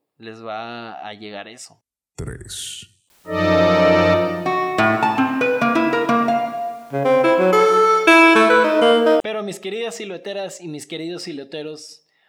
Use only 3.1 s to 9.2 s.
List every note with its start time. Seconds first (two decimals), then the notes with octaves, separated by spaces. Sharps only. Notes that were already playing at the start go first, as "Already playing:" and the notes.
3.27 F#2 F3 D#4 A4 D5 D#5
4.46 F#4
4.78 A2
5.03 A5
5.18 C4
5.41 B4
5.61 A#3
5.75 E4
5.93 A#4
6.09 A#3
6.28 F5
6.93 C#3
7.05 C4
7.24 E4
7.39 F#3
7.52 A4
8.07 E4
8.35 A3
8.50 B4
8.64 D#4
8.81 A#3
9.06 D#4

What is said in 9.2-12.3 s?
Pero mis queridas silueteras y mis queridos silueteros,